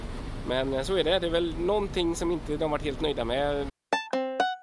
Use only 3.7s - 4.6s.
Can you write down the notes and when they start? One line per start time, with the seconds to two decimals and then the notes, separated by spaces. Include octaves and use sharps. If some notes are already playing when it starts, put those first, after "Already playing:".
3.93 A5
4.13 C4
4.40 F#5